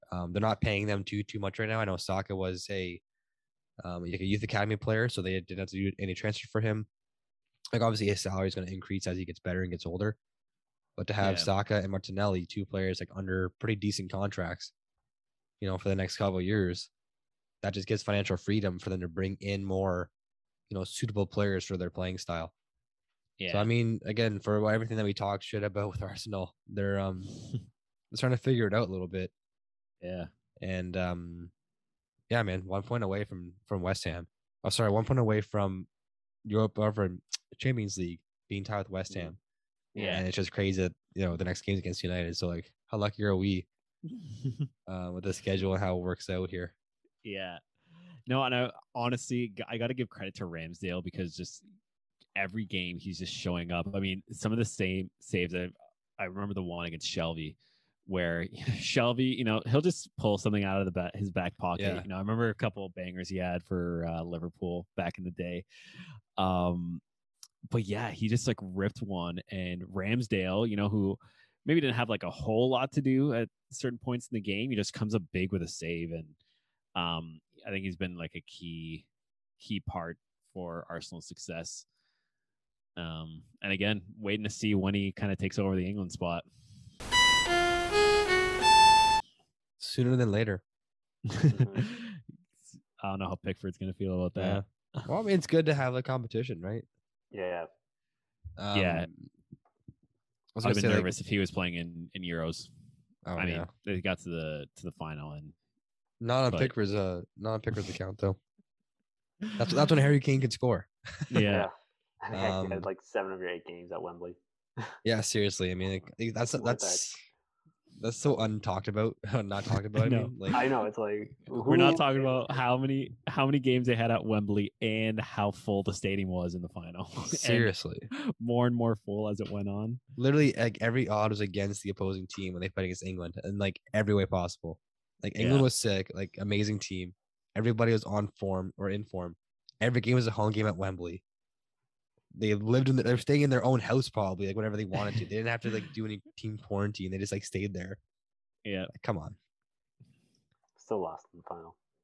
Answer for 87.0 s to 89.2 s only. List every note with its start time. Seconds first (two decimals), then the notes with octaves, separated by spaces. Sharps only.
87.12 B5
87.48 F4
87.92 G#4
88.28 F#4
88.61 A5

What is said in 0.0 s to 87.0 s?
Um, they're not paying them too too much right now. I know Saka was a um like a youth academy player, so they didn't have to do any transfer for him. Like obviously his salary is going to increase as he gets better and gets older. But to have Yeah. Saka and Martinelli, two players like under pretty decent contracts, you know, for the next couple of years, that just gives financial freedom for them to bring in more, you know, suitable players for their playing style. yeah. So I mean, again, for everything that we talked shit about with Arsenal, they're um they're trying to figure it out a little bit. yeah. And um yeah, man, one point away from from West Ham. Oh, sorry, one point away from Europe or from Champions League being tied with West Ham. Yeah. And it's just crazy that you know the next game's against United. So like, how lucky are we uh, with the schedule and how it works out here? Yeah. No, and I honestly, I got to give credit to Ramsdale because just every game he's just showing up. I mean, some of the same saves. I, I remember the one against Shelvey where Shelvey, you know, he'll just pull something out of the back, his back pocket. Yeah. You know, I remember a couple of bangers he had for uh, Liverpool back in the day. Um, but yeah, he just like ripped one, and Ramsdale, you know, who maybe didn't have like a whole lot to do at certain points in the game, he just comes up big with a save, and um, I think he's been like a key key part for Arsenal's success. Um, and again, waiting to see when he kind of takes over the England spot.